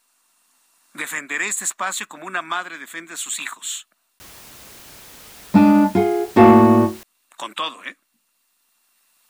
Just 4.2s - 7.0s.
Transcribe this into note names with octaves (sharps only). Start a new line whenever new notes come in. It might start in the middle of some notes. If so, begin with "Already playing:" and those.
G#3 D4 D#5
F4 G#4 F#5
A2 A#3 F#4 D5 F5 A5